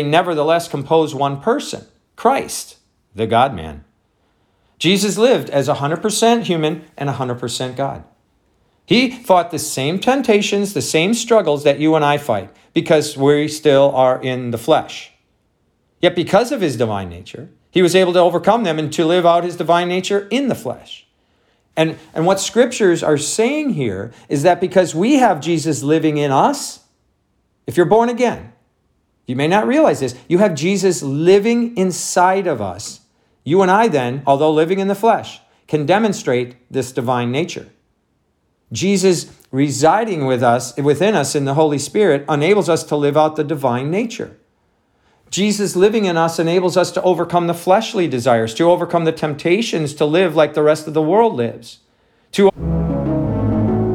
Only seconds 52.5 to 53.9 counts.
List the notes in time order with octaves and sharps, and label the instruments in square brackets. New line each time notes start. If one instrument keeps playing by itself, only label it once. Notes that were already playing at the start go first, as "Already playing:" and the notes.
[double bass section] C#2 C#3 E3
[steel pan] C#4
D#4
[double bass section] A1 G#2 D#3 A3 C4
[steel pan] D#4
F#4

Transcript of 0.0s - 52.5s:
nevertheless compose one person Christ, the God man. Jesus lived as 100% human and 100% God. He fought the same temptations, the same struggles that you and I fight because we still are in the flesh. Yet, because of his divine nature, he was able to overcome them and to live out his divine nature in the flesh. And, and what scriptures are saying here is that because we have Jesus living in us, if you're born again, you may not realize this, you have Jesus living inside of us. You and I, then, although living in the flesh, can demonstrate this divine nature. Jesus residing with us, within us in the Holy Spirit, enables us to live out the divine nature. Jesus living in us enables us to overcome the fleshly desires, to overcome the temptations to live like the rest of the world lives, to